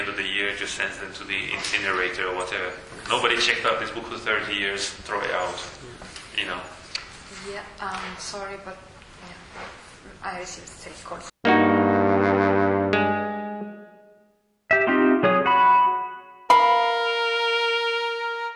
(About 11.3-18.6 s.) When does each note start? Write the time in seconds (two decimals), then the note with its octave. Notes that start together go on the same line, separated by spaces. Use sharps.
11.45 G2 A#3 D#4 F#4
12.93 G#3
14.71 G4 E5
14.87 C4 D#4 F4 G4
15.23 F#3 G#4 C#5 D#6
15.46 F#4 B5
16.50 A#4 F5 B5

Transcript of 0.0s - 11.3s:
end of the year just sends them to the incinerator or whatever. Nobody checked out this book for 30 years, throw it out, you know. Yeah, um, sorry, but yeah, I received three calls